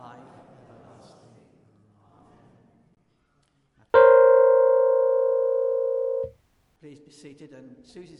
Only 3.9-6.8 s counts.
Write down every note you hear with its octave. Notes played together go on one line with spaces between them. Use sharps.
A#4 C5 C#5